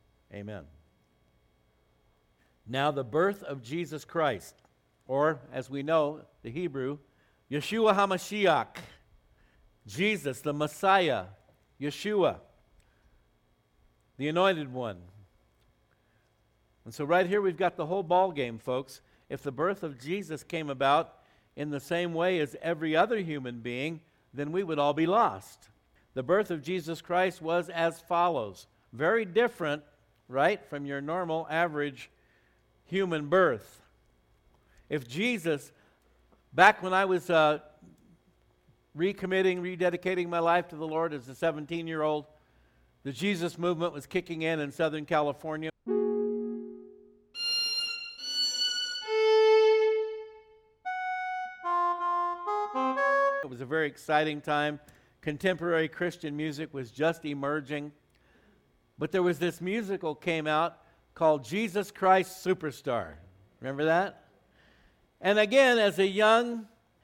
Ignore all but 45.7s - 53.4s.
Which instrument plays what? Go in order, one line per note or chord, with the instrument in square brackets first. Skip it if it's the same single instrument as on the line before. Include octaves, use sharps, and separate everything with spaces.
[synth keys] A#3 F#4 G#4
[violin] F6
F#6
A4
[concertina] F#5
F4
F4
G#4
C4
C#5